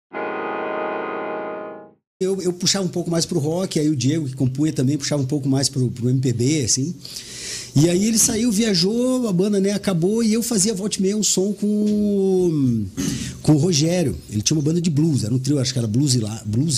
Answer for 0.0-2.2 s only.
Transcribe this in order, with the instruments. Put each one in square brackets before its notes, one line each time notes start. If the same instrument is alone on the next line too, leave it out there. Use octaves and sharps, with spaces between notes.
[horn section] F#2 A2 C3 D#3 G#3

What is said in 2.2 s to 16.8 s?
Eu, eu puxava um pouco mais pro rock, aí o Diego, que compunha também, puxava um pouco mais pro, pro MPB, assim. E aí ele saiu, viajou, a banda né, acabou e eu fazia volta e meia um som com, com o Rogério. Ele tinha uma banda de blues, era um trio, acho que era Blues, Ira- blues